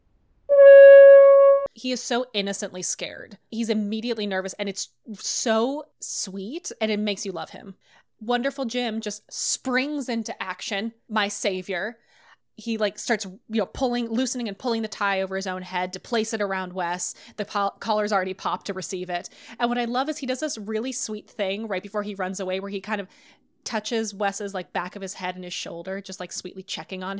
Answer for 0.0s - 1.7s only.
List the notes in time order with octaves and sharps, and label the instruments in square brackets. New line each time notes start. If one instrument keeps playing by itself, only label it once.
[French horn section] C#5